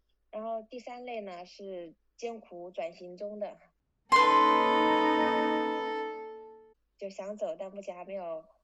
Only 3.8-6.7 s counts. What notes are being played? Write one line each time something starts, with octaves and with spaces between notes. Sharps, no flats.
A#3 C#4 D#4 A4 B4 C6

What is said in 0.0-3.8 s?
然后第三类呢是艰苦转型中的，